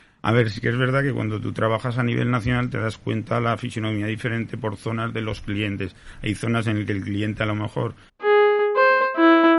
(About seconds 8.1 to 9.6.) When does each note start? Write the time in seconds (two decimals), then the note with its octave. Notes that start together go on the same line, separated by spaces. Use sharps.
8.22 G#4
8.76 C5
9.16 E4